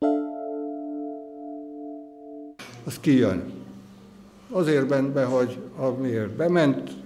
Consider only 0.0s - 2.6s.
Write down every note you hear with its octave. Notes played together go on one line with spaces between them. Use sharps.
D4 A4 E5 F5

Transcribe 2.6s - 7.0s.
az kijön. Azért ment be, hogy amiért bement,